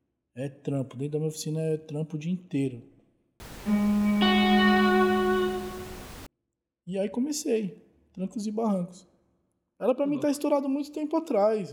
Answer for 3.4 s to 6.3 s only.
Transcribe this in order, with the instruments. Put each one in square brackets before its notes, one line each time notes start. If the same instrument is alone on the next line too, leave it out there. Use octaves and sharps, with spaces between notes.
[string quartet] G#3
[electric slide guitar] F#4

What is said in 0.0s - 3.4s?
É trampo. Dentro da minha oficina é trampo o dia inteiro.